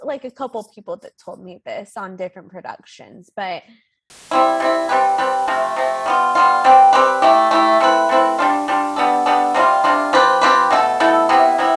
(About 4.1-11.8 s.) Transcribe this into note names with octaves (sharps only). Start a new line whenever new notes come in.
G3 C4 E4
G3 C4 E4
G3 C4 G4 B4
G3 C4 G4 B4
C3 F3 A3
C3 F3 A3
G3 B3 F4
G3 B3 F4
G3 C4 G4 B4
G3 C4 G4 B4
A3 E4 G4
A3 E4 G4
A3 C4 E4 B4
A3 C4 E4 B4
G3 D4 F4
G3 D4 F4
G3 B3 D4 A4
G3 B3 D4 A4
C3 G3 D4 F4
C3 G3 D4 F4
F3 C4 G4 B4
F3 C4 G4 B4
B2 A3 E4 A4
B2 A3 E4 A4
C3 G3 B3 E4
C3 G3 B3 E4